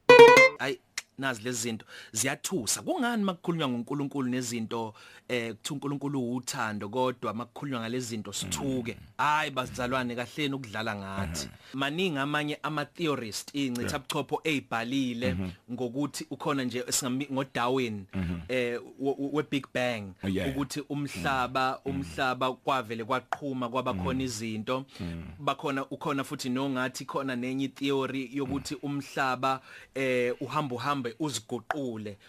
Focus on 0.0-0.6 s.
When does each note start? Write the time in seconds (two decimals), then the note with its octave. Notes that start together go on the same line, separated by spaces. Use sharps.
0.09 B4
0.19 A#4
0.28 B4
0.37 C5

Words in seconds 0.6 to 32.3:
ay nazi lezi zinto ziyathusa. Kungani makukhulunywa ngoNkulunkulu nezinto eh kuthi uNkulunkulu uthando kodwa makukhulunywa ngalezi zinto sithuke? Hayi bazalwane kahleni ukudlala ngathi. Maningi amanye ama theorist incitha buchopho ezibhalile ngokuthi ukhona nje esingami ngoDarwin eh we Big Bang Yeah. ukuthi umhlaba umhlaba kwavele kwaqhuma kwabakhona izinto. Bakhona ukhona futhi nongathi khona nenye theory yokuthi umhlaba eh uhamba uhambe uziguqule